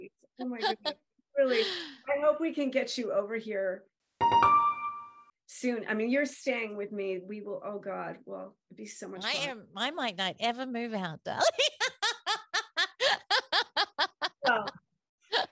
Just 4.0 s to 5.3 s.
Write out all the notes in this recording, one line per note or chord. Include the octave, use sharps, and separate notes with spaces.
A#5
A#5
D6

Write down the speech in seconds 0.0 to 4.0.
Oh my goodness. Really, I hope we can get you over here